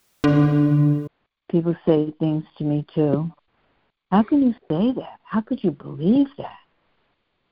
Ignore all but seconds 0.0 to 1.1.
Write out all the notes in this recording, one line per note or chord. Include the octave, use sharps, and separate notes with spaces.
D3